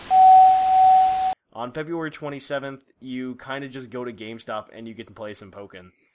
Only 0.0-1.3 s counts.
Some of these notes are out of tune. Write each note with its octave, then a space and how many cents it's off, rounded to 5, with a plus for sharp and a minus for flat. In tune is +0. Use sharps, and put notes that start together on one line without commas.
F#5 +30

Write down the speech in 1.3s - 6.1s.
on February 27th? You kind of just go to GameStop and you get to play some Pokken,